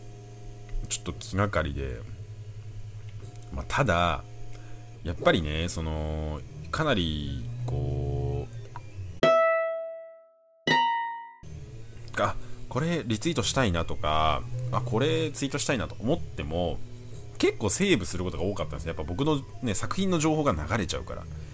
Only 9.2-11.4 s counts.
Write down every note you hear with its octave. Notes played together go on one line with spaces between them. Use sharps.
E5
A#5 B5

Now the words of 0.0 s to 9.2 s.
ちょっと気がかりで、まあただ、やっぱりね、その、かなり、こ